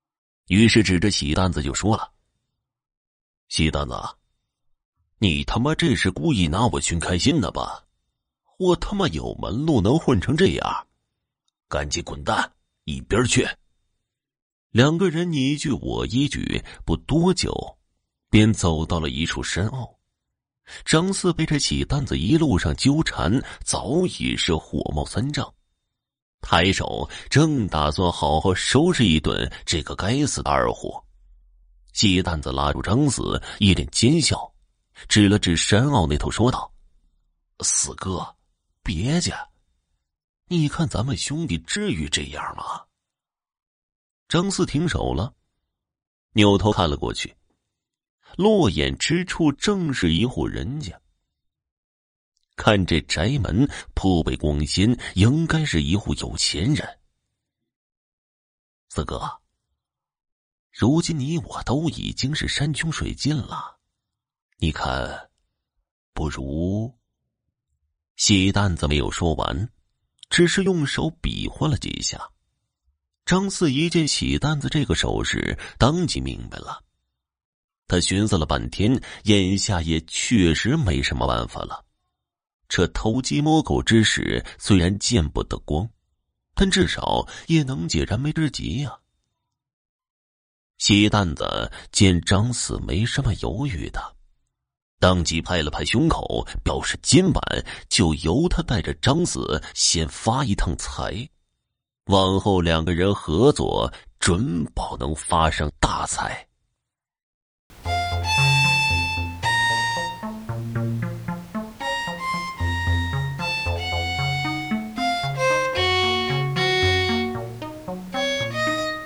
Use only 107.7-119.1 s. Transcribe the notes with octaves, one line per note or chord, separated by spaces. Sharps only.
F2 F5
F2
A5
C#3
F3
F2
F2
A#2 A#5
A#2
F3
A3
A#2
A#2
F3
F3
A3
C#4 A#5
F3
C6
F3
F2 A#5
F2
C#3
F3 A5
F2
F#5
F2
C#3
D#4
A3
C4 F5
C#3
C5
D#4
F#2 F#4
A#3
C#3
F3 F#4
F#2
A#3
A#2
D#4
F#3
C4 C#5
A#2
D#5
D#4